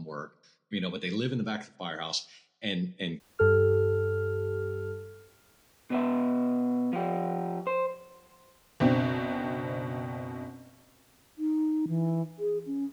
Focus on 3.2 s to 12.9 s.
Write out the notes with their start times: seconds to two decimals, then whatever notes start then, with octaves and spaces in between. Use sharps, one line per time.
3.39 G2 G4 A4 F6
5.90 B2 B3 E5
6.93 F3 G4
7.67 C5
8.80 F#1 B2 C4 D4
11.39 D#4
11.88 E3
12.39 G#4
12.66 C#4